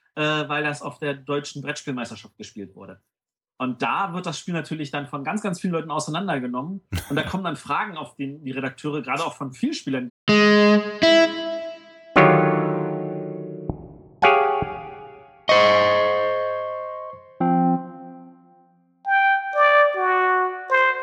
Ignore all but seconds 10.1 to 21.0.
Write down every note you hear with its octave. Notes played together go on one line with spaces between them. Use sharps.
G#3
E4
D3 D#3 F#3 F4 G4 C#5
G4 G#4 C#5 F5 F#5 G#5
C5 D#5 C#6 C#7
F3 C4
G5
D5
F#4
C5